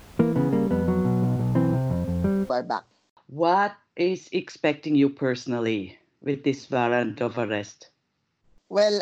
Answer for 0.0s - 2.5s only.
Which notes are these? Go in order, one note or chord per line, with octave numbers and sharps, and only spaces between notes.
E3 A#3
C#3 B3
G3 A#3
F2 B3
F#3
B2
B1
B1
E3 C4
C3
F2
F2
G3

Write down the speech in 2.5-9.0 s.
our back. What is expecting you personally with this warrant of arrest? Well,